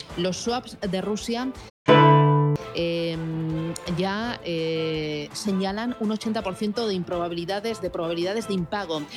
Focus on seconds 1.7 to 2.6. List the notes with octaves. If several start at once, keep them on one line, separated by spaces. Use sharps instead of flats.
D3 A3 E4 B4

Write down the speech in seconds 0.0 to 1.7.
Los swaps de Rusia